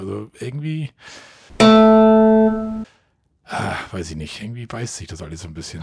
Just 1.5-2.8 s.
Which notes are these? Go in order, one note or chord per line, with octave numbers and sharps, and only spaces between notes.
A3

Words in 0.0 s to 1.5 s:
Also irgendwie,